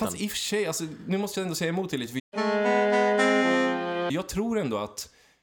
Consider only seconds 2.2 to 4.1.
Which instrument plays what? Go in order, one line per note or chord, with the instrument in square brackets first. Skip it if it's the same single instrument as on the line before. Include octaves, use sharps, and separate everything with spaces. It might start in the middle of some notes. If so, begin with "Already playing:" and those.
[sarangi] G#3 [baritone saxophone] A3
[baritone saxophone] B3
B3
C4
[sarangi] F3